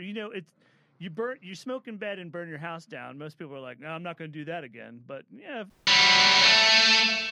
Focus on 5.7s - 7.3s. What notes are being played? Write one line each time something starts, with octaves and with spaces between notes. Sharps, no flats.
F#3 G3
A3